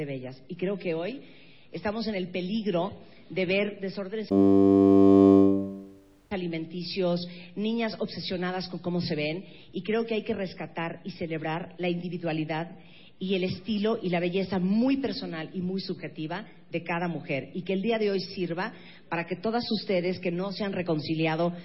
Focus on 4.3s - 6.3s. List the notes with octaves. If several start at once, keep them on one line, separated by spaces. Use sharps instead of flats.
G2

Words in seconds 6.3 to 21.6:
alimenticios, niñas obsesionadas con cómo se ven, y creo que hay que rescatar y celebrar la individualidad y el estilo y la belleza muy personal y muy subjetiva de cada mujer y que el día de hoy sirva para que todas ustedes que no se han reconciliado